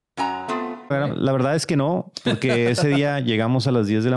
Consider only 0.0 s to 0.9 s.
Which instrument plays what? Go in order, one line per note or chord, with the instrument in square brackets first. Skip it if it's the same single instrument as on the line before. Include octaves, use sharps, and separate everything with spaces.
[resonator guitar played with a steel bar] F#2 F#3 G#5 A#5
A3 B3 C4 F4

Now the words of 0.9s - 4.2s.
ganamos. la verdad es que no, porque ese día llegamos a las 10 de la.